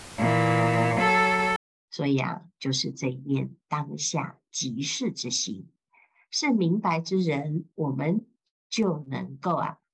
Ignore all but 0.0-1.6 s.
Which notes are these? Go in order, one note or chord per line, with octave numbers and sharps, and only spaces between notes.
A#2 E3
F#3 A4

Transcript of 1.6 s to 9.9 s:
所以啊，就是这一念当下即是之心，是明白之人，我们。就能够啊